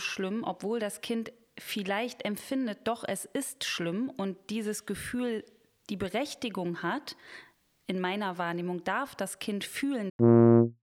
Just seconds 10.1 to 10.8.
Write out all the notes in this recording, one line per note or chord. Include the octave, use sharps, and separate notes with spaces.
A#2